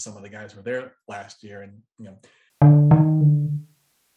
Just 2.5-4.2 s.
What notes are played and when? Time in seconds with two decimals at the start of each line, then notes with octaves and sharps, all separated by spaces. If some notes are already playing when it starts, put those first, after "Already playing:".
2.62 D3
2.91 D#3
3.21 D3